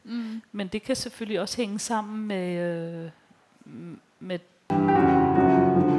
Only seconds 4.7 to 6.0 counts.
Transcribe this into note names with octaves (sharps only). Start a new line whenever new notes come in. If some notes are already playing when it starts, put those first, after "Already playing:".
Already playing: G2 E3 G4
G4
F2 C#3 E3 F#4
F#2 C#3 F3 F#4
D3 F3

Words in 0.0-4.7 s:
Mm. Men det kan selvfølgelig også hænge sammen med, øh, med